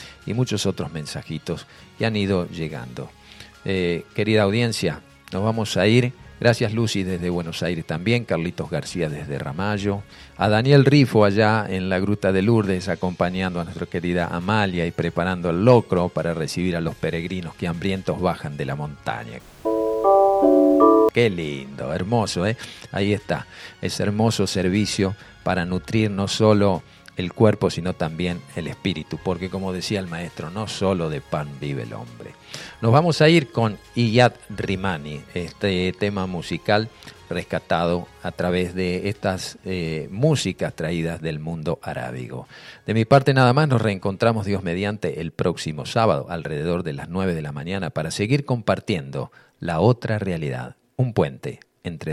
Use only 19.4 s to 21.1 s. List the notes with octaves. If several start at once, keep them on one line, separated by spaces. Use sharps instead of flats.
E4 A4 C#5 E5 B5
G4 D5 G5 B5 D6
D4 F#4 C#5 E5
E4 A4 E5 B5 D6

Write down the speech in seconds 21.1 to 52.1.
Qué lindo, hermoso, ¿eh? Ahí está, ese hermoso servicio para nutrir no solo el cuerpo, sino también el espíritu, porque como decía el maestro, no solo de pan vive el hombre. Nos vamos a ir con Iyad Rimani, este tema musical rescatado a través de estas eh, músicas traídas del mundo arábigo. De mi parte nada más, nos reencontramos Dios mediante el próximo sábado alrededor de las 9 de la mañana para seguir compartiendo la otra realidad, un puente entre